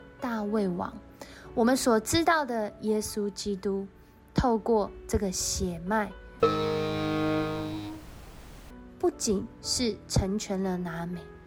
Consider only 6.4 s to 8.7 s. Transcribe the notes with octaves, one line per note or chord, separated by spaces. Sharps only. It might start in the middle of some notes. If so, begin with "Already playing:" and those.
G#2 D#3 D#4 A#4